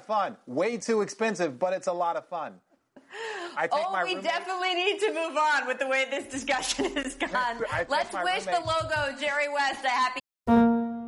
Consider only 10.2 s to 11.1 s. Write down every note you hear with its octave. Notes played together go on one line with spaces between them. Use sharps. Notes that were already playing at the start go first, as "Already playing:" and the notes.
A#3